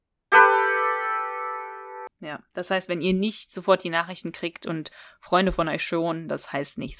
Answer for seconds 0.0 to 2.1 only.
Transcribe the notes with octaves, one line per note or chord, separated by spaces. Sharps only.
G4 A4 B4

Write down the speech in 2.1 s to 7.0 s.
Ja, das heißt, wenn ihr nicht sofort die Nachrichten kriegt und Freunde von euch schon, das heißt nichts.